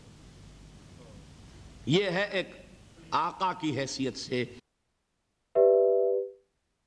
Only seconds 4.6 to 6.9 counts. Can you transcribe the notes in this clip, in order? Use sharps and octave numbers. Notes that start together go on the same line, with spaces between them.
G4 B4 D5 E5